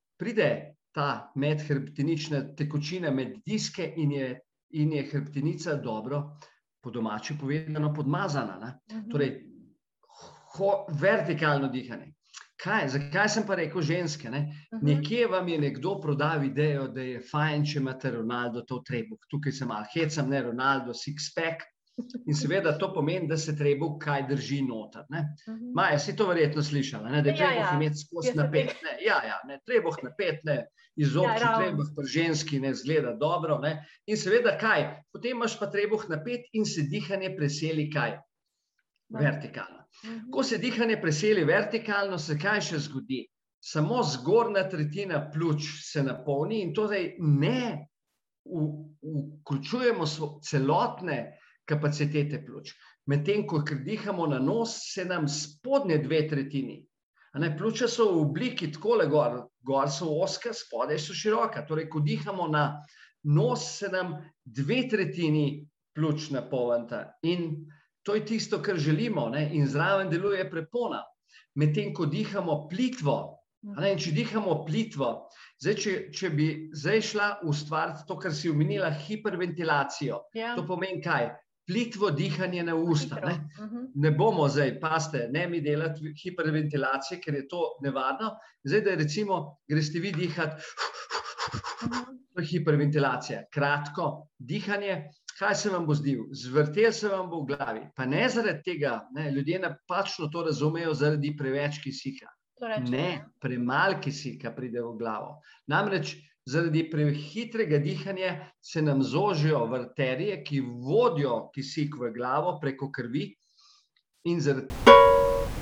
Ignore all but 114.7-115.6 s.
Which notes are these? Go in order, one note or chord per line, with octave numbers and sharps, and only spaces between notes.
A#4 B4 C#5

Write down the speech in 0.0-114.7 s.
Pride ta medhrbtenična tekočina med diske in je, in je hrbtenica dobro, po domači povedano, podmazana. Ne? Mhm. Torej, ho, vertikalno dihanje. Kaj, zakaj sem pa rekel ženske? Ne? Mhm. Nekje vam je nekdo prodal idejo, da je fajn, če imate Ronaldo to trebuh. Tukaj sem malo hecam, ne Ronaldo, six-pack. In seveda to pomeni, da se trebuh kaj drži noter. Ne? Mhm. Maja, si to verjetno slišala, ne? da je Ja, trebuh ja. imeti skozi napet. Ne? Ja, ja, ne, trebuh napet, ne, izobči Ja, ravno. trebuh pri ženski ne zgleda dobro. Ne? In seveda kaj, potem imaš pa trebuh napet in se dihanje preseli kaj? Vertikalno. Mhm. Ko se dihanje preseli vertikalno, se kaj še zgodi? Samo zgornja tretjina pljuč se napolni in to zdaj ne vključujemo celotne kapacitete pljuč. Medtem ko dihamo na nos, se nam spodnje dve tretjini. Pljuča so v obliki tako le gor, gor so oska, spodaj so široka. Torej, ko dihamo na nos, se nam dve tretjini pljuč napolnita. In to je tisto, kar želimo, ne? in zraven deluje prepona. Medtem ko dihamo plitvo, ne? in če dihamo plitvo, zdaj, če, če bi zdaj šla ustvariti to, kar si omenila, hiperventilacijo, ja. to pomeni kaj? Plitvo dihanje na usta. Ne? Mhm. ne bomo zdaj, paste, ne mi delati hiperventilacije, ker je to nevarno. Zdaj, da recimo greste vi dihati, mhm. hiperventilacija, kratko dihanje, kaj se vam bo zdel, zvrtel se vam bo v glavi. Pa ne zaradi tega, ne, ljudje napačno to razumejo, zaradi preveč kisika. Ne, premalo kisika pride v glavo. Namreč zaradi prehitrega dihanja se nam zožijo arterije, ki vodijo kisik v glavo preko krvi, in zaradi